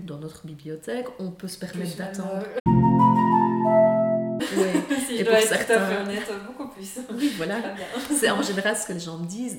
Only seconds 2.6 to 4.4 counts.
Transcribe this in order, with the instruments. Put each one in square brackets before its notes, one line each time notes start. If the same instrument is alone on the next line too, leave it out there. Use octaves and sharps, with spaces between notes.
[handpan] C3 F3 A3 C4 F4 [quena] A#5
[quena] A#5
B5
A#5
A5
E5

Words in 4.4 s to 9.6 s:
Oui, si et je pour certains... honnête, beaucoup plus. Oui, voilà. C'est en général ce que les gens me disent.